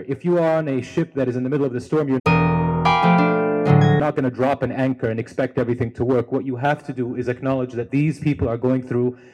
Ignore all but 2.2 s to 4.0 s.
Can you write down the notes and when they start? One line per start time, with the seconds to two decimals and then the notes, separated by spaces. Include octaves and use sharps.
2.26 E1 A#4 D#6 D#7
2.85 F5 G5 G#5 B5 D6 F6
3.02 F3 A3 G4
3.18 D4
3.65 A2 D3 F#3 G#3
3.81 G#6 A#6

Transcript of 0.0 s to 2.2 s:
If you are on a ship that is in the middle of the storm, you're